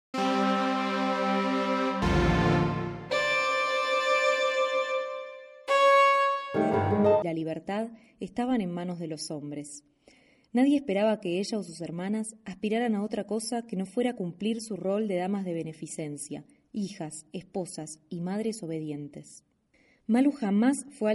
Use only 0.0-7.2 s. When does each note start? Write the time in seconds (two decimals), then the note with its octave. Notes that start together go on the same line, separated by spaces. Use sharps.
0.14 G3 C4
2.02 A1 D#2 D3 F3 F4 A4
3.11 C5 D5
5.68 C#5
6.54 D#3 G3 A3 G4
6.71 G2 A#2 D3 D#3 G3
6.91 G#3
7.03 F#2 D#5 A5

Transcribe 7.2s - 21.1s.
la libertad estaban en manos de los hombres. Nadie esperaba que ella o sus hermanas aspiraran a otra cosa que no fuera cumplir su rol de damas de beneficencia, hijas, esposas y madres obedientes. Malu jamás fue a